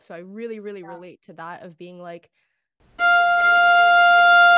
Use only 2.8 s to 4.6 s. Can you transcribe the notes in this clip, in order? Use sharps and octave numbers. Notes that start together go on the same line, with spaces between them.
F5
F5